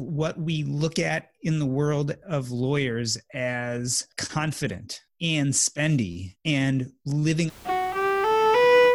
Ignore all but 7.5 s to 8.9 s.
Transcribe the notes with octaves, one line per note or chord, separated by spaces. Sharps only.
F#4
G4
A4
B4